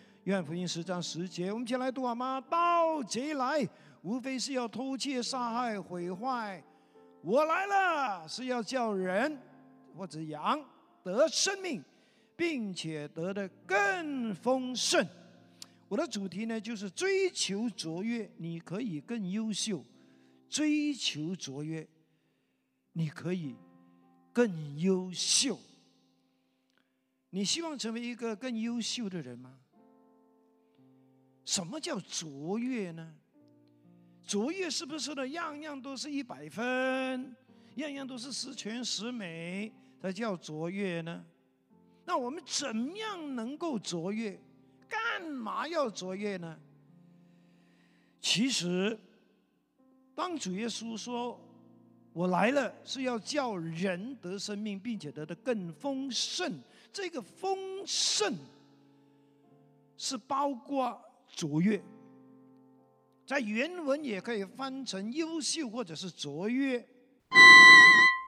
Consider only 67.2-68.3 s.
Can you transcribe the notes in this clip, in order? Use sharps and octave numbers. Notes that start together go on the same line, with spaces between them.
C6 B6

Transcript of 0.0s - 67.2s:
约翰福音十章十节，我们一起来读好吗？盗贼来，无非是要偷窃、杀害、毁坏。我来了，是要叫人或者羊得生命，并且得的更丰盛。我的主题呢，就是追求卓越，你可以更优秀；追求卓越，你可以更优秀。你希望成为一个更优秀的人吗？什么叫卓越呢？卓越是不是呢？样样都是一百分，样样都是十全十美，才叫卓越呢？那我们怎样能够卓越？干嘛要卓越呢？其实，当主耶稣说：“我来了，是要叫人得生命，并且得的更丰盛。”这个丰盛是包括卓越，在原文也可以翻成优秀，或者是卓越，